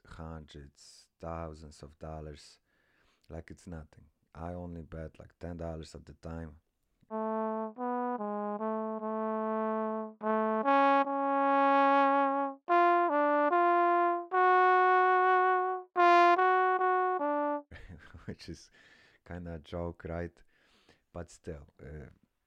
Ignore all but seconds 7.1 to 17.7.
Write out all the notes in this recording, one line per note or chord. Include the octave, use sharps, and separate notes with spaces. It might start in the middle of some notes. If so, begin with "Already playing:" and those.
Already playing: A3
B3
G#3
A3
A3
A3
C#4
C#4
F4
D4
F4
F#4
F4
F#4
F#4
D4